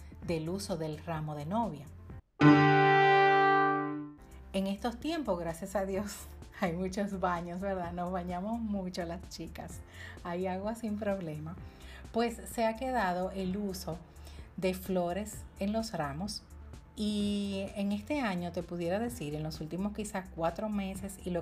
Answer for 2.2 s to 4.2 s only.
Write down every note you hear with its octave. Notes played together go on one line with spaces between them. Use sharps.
D3 G4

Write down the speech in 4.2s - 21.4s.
En estos tiempos, gracias a Dios, hay muchos baños, ¿verdad? Nos bañamos mucho las chicas. Hay agua sin problema. Pues se ha quedado el uso de flores en los ramos. Y en este año te pudiera decir, en los últimos quizás cuatro meses y lo